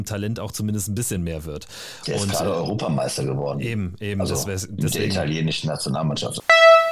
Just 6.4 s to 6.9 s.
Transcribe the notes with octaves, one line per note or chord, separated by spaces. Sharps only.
E5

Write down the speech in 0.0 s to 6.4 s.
Talent auch zumindest ein bisschen mehr wird. Der ist gerade Europameister geworden. Eben, eben. Also das mit der italienischen Nationalmannschaft.